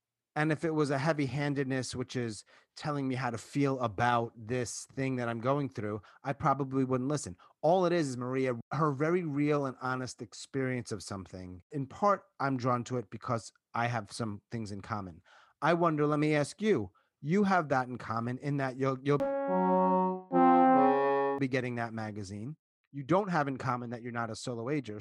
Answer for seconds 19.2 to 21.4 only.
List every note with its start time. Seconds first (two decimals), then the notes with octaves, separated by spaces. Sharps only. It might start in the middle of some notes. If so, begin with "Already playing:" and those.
Already playing: C#4
19.49 F#3
20.33 F3 C4
20.75 C#3